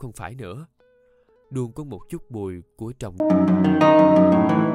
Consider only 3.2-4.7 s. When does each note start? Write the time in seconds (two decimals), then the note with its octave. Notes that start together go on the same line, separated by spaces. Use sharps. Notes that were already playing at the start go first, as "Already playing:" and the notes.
Already playing: D#4
3.30 F#2
3.48 F#2
3.64 D#3
3.81 D#3 D#4
3.99 F#2
4.16 F#2
4.32 A2
4.49 E3